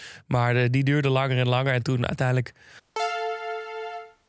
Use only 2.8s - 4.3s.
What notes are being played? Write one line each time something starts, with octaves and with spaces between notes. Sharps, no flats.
A4 F5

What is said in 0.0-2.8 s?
Maar eh, die duurde langer en langer. En toen uiteindelijk